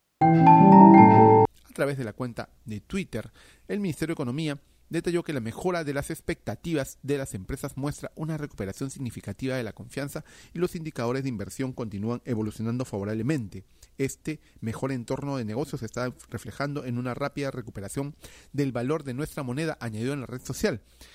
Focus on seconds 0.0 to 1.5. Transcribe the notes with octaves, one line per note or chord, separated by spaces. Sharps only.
E3 G5
C#4
A5
G3
A#5
E4
G5
A2 A5
A3